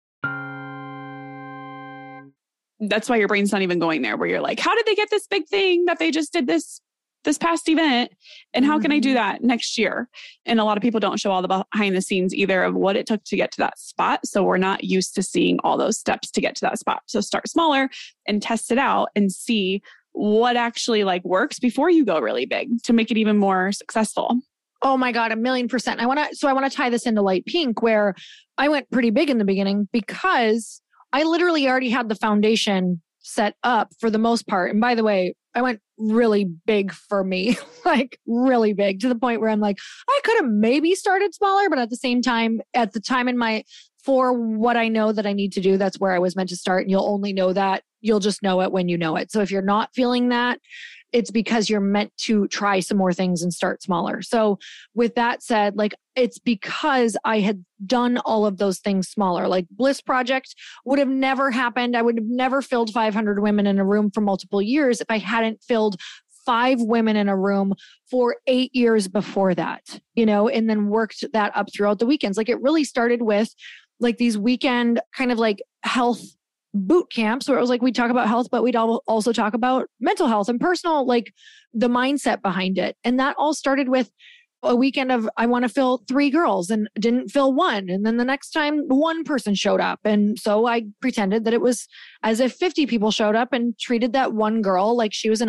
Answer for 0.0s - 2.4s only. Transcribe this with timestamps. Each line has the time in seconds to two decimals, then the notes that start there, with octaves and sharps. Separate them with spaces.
0.24 C#3 C5 G5 C6 F6